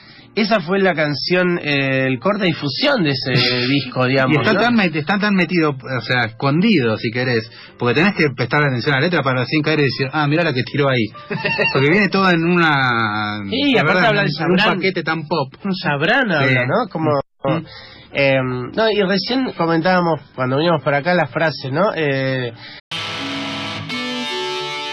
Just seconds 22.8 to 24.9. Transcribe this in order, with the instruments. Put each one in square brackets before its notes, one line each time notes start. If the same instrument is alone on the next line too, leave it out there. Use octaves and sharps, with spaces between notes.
[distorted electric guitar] G#2 E3
[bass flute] C#4
[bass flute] B3 [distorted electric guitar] A4 D5
[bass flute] F#4